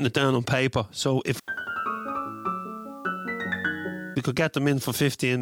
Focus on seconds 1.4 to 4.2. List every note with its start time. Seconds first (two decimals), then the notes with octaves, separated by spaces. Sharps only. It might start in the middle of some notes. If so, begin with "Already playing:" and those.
1.48 G6
1.57 F#6
1.67 F6
1.76 E6
1.86 A3 C#6 D#6
2.05 C#4 D#6
2.15 D6 E6
2.25 A2
2.45 F#3 D6 E6
2.65 A3
2.85 C#4
3.05 F#3 E6 F#6
3.25 A#3 B6
3.40 F#2 A#6
3.52 A6
3.64 D#3 F#6 G#6
3.85 F#3